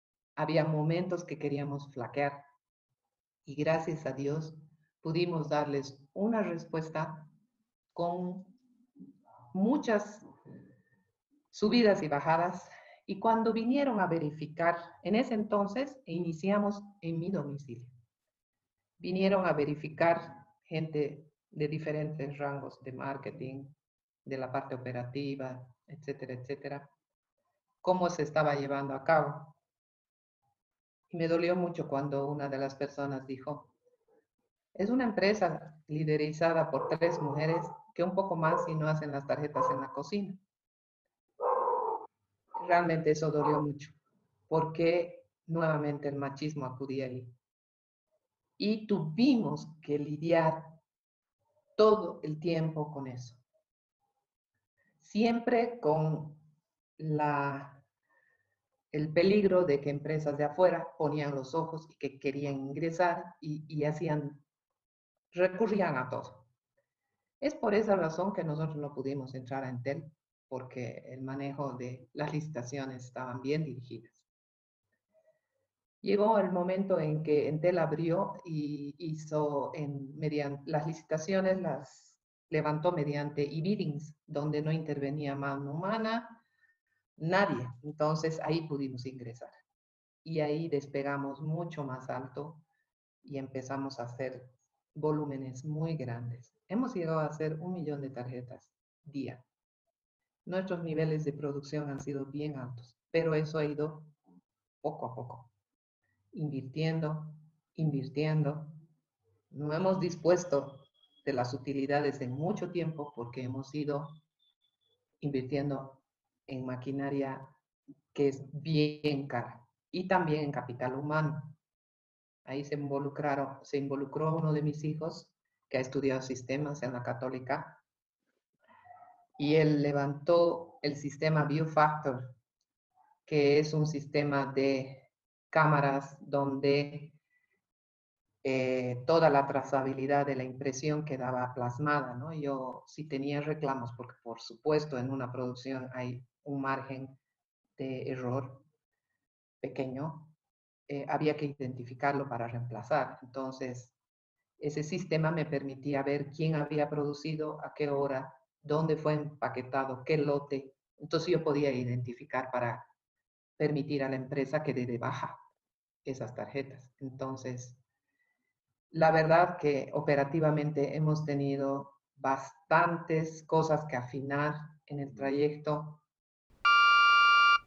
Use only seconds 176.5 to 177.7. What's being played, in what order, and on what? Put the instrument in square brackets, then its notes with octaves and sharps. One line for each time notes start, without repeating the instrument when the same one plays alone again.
[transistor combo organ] D6 F6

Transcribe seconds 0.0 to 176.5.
había momentos que queríamos flaquear y gracias a Dios pudimos darles una respuesta con muchas subidas y bajadas. Y cuando vinieron a verificar, en ese entonces iniciamos en mi domicilio. Vinieron a verificar gente de diferentes rangos de marketing, de la parte operativa, etcétera, etcétera, cómo se estaba llevando a cabo. Y me dolió mucho cuando una de las personas dijo, es una empresa liderizada por tres mujeres que un poco más si no hacen las tarjetas en la cocina. Realmente eso dolió mucho, porque nuevamente el machismo acudía ahí. Y tuvimos que lidiar todo el tiempo con eso. Siempre con la, el peligro de que empresas de afuera ponían los ojos y que querían ingresar y, hacían recurrían a todo. Es por esa razón que nosotros no pudimos entrar a Entel, porque el manejo de las licitaciones estaban bien dirigidas. Llegó el momento en que Entel abrió y hizo en, las licitaciones, las levantó mediante e-biddings, donde no intervenía mano humana, nadie. Entonces ahí pudimos ingresar. Y ahí despegamos mucho más alto y empezamos a hacer volúmenes muy grandes. Hemos llegado a hacer un millón de tarjetas día. Nuestros niveles de producción han sido bien altos, pero eso ha ido poco a poco, invirtiendo, invirtiendo. No hemos dispuesto de las utilidades en mucho tiempo porque hemos ido invirtiendo en maquinaria que es bien cara y también en capital humano. Ahí se involucraron, se involucró uno de mis hijos que ha estudiado sistemas en la católica y él levantó el sistema Viewfactor, que es un sistema de cámaras donde eh, toda la trazabilidad de la impresión quedaba plasmada, ¿no? Yo sí tenía reclamos porque por supuesto en una producción hay un margen de error pequeño, eh, había que identificarlo para reemplazar. Entonces, ese sistema me permitía ver quién había producido, a qué hora, dónde fue empaquetado, qué lote. Entonces yo podía identificar para permitir a la empresa que dé de esas tarjetas. Entonces, la verdad que operativamente hemos tenido bastantes cosas que afinar en el trayecto